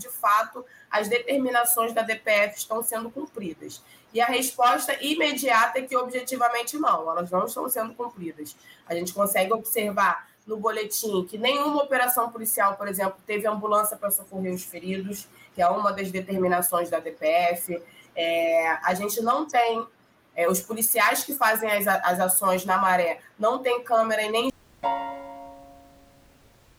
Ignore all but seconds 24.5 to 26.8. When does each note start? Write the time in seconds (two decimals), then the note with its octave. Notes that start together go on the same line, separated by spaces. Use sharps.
24.83 C#4 F5 A#5 B5